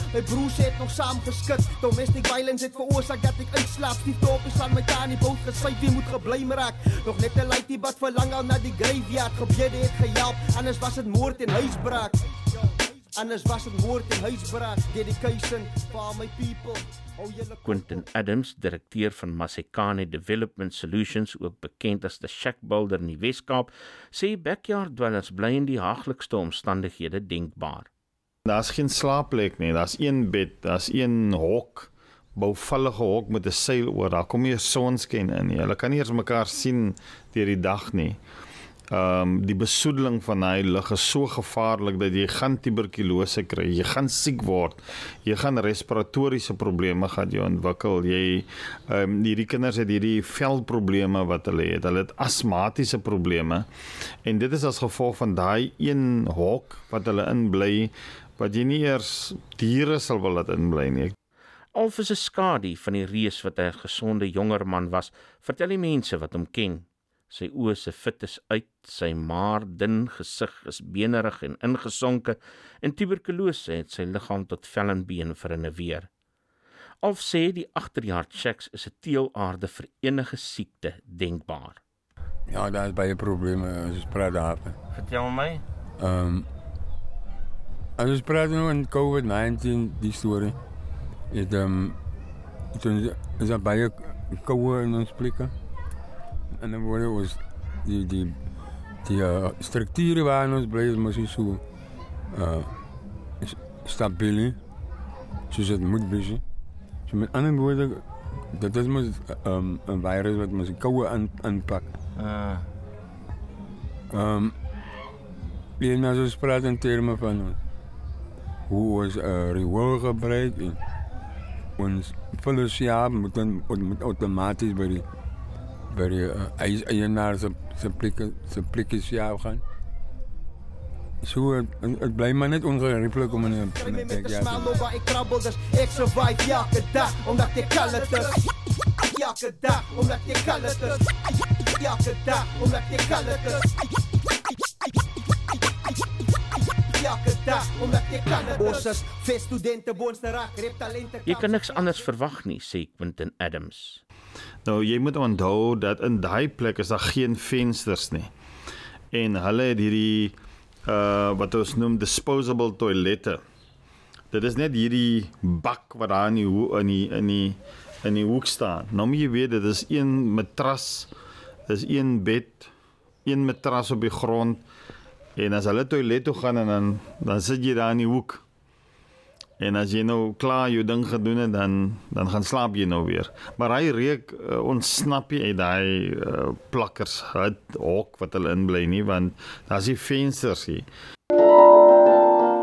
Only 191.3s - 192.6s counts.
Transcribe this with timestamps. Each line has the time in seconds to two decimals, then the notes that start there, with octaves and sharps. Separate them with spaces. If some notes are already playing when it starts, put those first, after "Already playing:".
Already playing: D4 F4
191.38 A3 A#5
191.49 B5
191.55 C4 A#5
191.72 A3
191.89 C4
192.06 A#3 A5
192.23 A#3
192.39 A#3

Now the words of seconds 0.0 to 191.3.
my broers het nog saam geskit. Domestic violence het veroorsaak dat ek uitslaap. Die topies aan my tannie boot gesluit, wie moet gebly raak. Nog net 'n lightie wat verlang al na die graveyard. Gebede het gehelp, anders was dit moord en huisbraak. Anders was dit moord en huisbraak. Dedication for my people. Quentin Adams, direkteur van Masekane Development Solutions, ook bekend as the Shack Builder in die Wes-Kaap, sê backyard dwellers bly in die haglikste omstandighede denkbaar. daar's geen slaapplek nie. Daar's een bed, daar's een hok, bouvallige hok met 'n seil oor. Daar kom nie sonskyn in nie. Hulle kan nie eens mekaar sien deur die dag nie. Ehm um, die besoedeling van daai lug is so gevaarlik dat jy gaan tuberkulose kry, jy gaan siek word, jy gaan respiratoriese probleme gaan jy ontwikkel. Jy ehm um, hierdie kinders het hierdie velprobleme wat hulle het. Hulle het asmatiese probleme. En dit is as gevolg van daai een hok wat hulle in bly wat jy nie eers diere sal wil laat inbly nie. Alf is 'n skadu van die reus wat 'n gesonde jonger man was, vertel die mense wat hom ken. Sy oë se fit is uit, sy maar dun gesig is benerig en ingesonke en tuberkulose het sy liggaam tot vel en been verinneweer. Alf sê die agterjaard checks is 'n teelaarde vir enige siekte denkbaar. Ja, daar is baie probleme jy praat daar. Vertel my. Ehm um, jy praat nou in COVID-19 die storie. Dit ehm um, dit is baie koue in ons plekke en dan word ons die die die uh, strukture waarin ons bly is mos so uh stabiel soos dit moet wees. So met ander woorde dit is mos um, 'n virus wat mos koue aan aanpak. Ah. Ehm um, en nou so praat in terme van ons hoe ons uh, riool gebruik en ons vullis ja moet dan moet outomaties by die by die uh, eienaar se se plekke se plekkies jou gaan. So dit bly maar net ongerieflik om in 'n plek ja. Ek krabbel dus ek survive elke dag omdat ek kan dit. Elke dag omdat ek kan dit. Elke dag omdat ek kan dit. Ons is ves studente boonste raak, rep talente. Jy kan niks anders verwag nie, sê Quentin Adams. Nou jy moet onthou dat in daai plek is daar geen vensters nie. En hulle het hierdie uh wat ons noem disposable toilette. Dit is net hierdie bak wat daar in die in die in die in die hoek staan. Nou moet jy weet dit is een matras. Dis een bed, een matras op die grond. En as hulle toilet toe gaan en dan dan sit jy daar in die hoek. En as jy nou klaar jou ding gedoen het dan dan gaan slaap jy nou weer. Maar hy reuk uh, ontsnap jy uit daai uh, plakkers hut hok wat hulle inbly nie want daar's nie vensters hier.